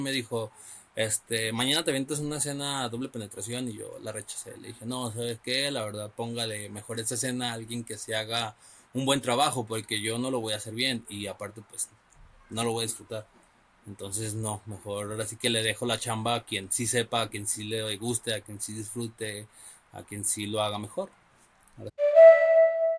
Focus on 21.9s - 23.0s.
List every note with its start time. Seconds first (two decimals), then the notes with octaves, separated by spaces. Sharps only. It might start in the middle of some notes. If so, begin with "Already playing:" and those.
21.99 D5
22.15 E5